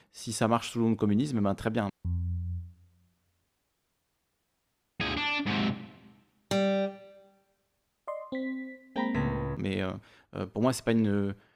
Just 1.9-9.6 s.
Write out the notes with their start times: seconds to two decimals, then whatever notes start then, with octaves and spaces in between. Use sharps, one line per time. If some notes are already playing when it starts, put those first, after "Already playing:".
2.05 F2
5.00 D2 G#4
5.17 D4
5.46 G#2 C3
6.51 G3
8.08 D5 D#5 C6
8.32 C4 B6
8.96 G#3 A#3 C4 G5 A#5 B5
9.14 C#2 A2 B6